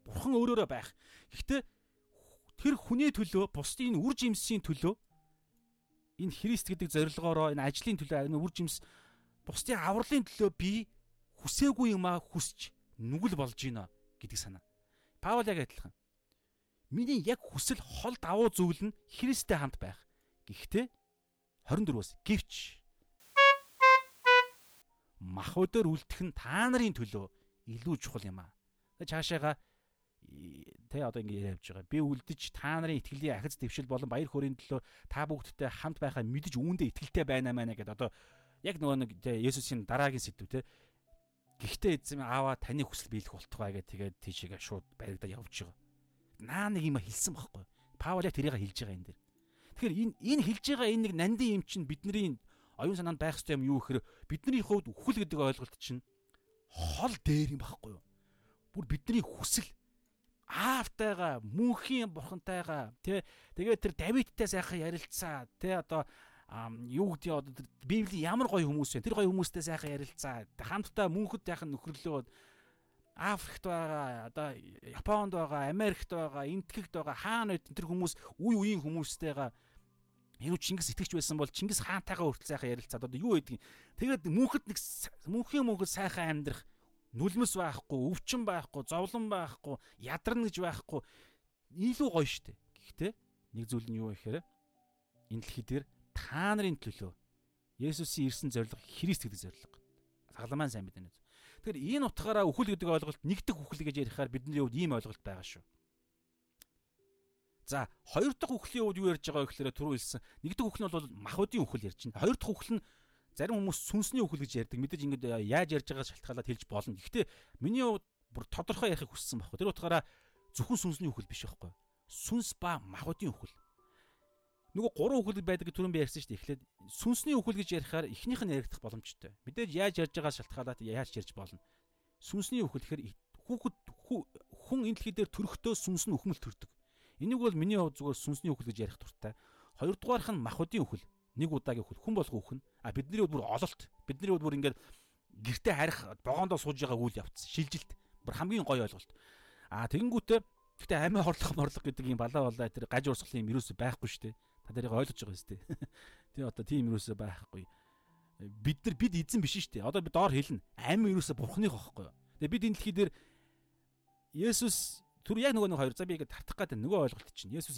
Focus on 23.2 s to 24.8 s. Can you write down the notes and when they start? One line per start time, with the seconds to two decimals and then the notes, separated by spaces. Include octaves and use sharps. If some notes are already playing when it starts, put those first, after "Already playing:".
23.37 C#5
23.81 C5
24.26 B4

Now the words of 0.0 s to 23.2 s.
Бурхан өөрөөрөө байх. Гэхдээ тэр хүний төлөө, бусдын үр жимсийн төлөө энэ Христ гэдэг зорилгоороо энэ ажлын төлөө энэ үр жимс бусдын авралын төлөө би хүсээгүй юм а хүсч нүгэл болж гинэ гэдэг санаа. Паул яг адилхан. Миний яг хүсэл хол давуу зүйл нь Христтэй хамт байх. Гэхдээ 24-өөс гівч